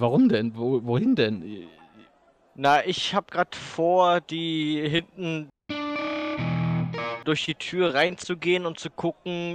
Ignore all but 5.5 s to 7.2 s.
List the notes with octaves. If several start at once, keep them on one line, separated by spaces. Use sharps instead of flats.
D4
D#4 D5
B2 E3
A#4 D5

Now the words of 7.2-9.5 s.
durch die Tür reinzugehen und zu gucken